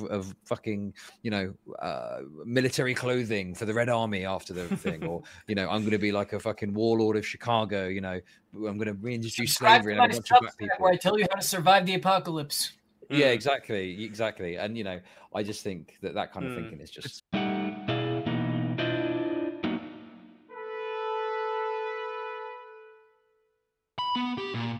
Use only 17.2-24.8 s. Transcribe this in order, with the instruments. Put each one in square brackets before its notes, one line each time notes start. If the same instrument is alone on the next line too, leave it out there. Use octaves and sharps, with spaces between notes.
[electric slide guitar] G3 A3 D#4 G4 F#5
B2 E4 G#4 D5 F5
B2 E3 A#3 B3 D#4
D4 E4 F4 C5 D5 D#5
F#3 A#3 B3 D#4
[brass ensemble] A4 B4
[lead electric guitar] B5
B3
G4
A#2